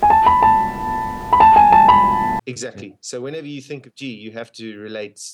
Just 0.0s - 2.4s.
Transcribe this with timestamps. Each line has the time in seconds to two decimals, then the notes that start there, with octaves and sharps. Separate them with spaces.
0.03 G#5
0.10 A5
0.26 B5
0.42 A5
1.33 B5
1.40 A5
1.56 G#5
1.72 A5
1.88 B5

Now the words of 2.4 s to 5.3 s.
Exactly. So whenever you think of G, you have to relate